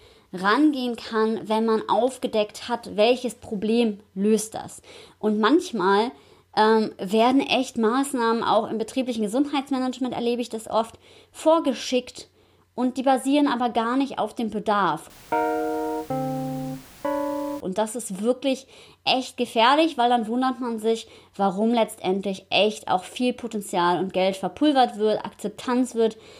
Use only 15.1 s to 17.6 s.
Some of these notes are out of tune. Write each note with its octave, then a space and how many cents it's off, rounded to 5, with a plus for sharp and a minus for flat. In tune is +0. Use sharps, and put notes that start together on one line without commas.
D#4 +0 A#4 +0 F#5 -45
D3 +0 C4 +0
D4 +0 C#5 +0 B5 +0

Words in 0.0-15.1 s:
rangehen kann, wenn man aufgedeckt hat, welches Problem löst das. Und manchmal ähm, werden echt Maßnahmen auch im betrieblichen Gesundheitsmanagement, erlebe ich das oft, vorgeschickt und die basieren aber gar nicht auf dem Bedarf.